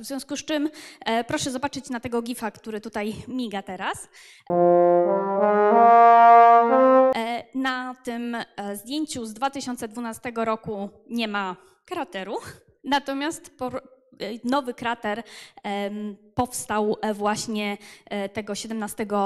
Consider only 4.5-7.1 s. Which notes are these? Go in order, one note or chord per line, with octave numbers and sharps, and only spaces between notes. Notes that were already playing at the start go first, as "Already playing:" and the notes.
Already playing: F3
G3
G#3
A#3
C4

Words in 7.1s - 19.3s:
Na tym zdjęciu z 2012 roku nie ma krateru, Natomiast nowy krater powstał właśnie e, tego 17